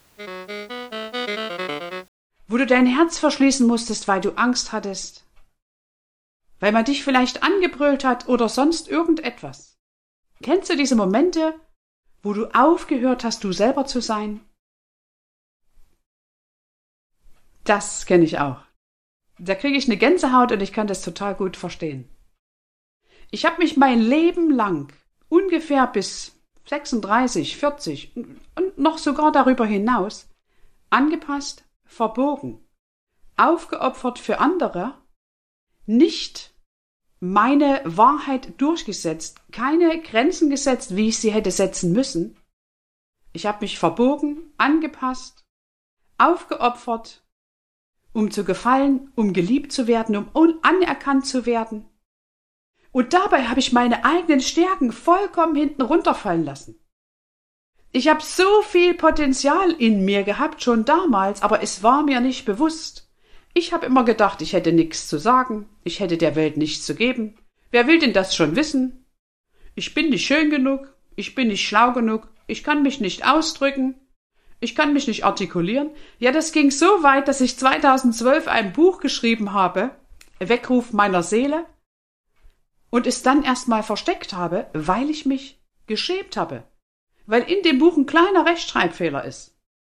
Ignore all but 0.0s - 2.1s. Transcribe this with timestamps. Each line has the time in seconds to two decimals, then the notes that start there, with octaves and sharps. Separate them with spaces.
0.19 G#3
0.27 F#3
0.48 G#3
0.70 B3
0.92 A3
1.14 B3
1.27 G#3
1.36 A3
1.50 F3
1.58 F#3
1.69 D3
1.80 F3
1.91 F#3